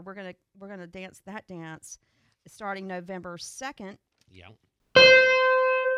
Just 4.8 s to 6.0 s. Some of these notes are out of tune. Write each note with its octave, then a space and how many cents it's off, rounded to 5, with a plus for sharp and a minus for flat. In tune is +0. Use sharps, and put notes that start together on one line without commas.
C5 -20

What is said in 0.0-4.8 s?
We're gonna we're gonna dance that dance starting November second Yeah.